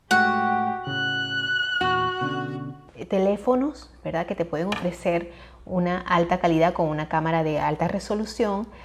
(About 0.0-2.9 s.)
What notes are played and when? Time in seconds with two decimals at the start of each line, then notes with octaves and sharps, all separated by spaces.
0.11 A2 G#3 A3 F#4 G4 F#5
0.87 A2 C#3 F#6
1.81 E2 A#2 F#4
2.21 B2 D3 C#4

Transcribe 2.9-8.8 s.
teléfonos, ¿verdad? Que te pueden ofrecer una alta calidad con una cámara de alta resolución,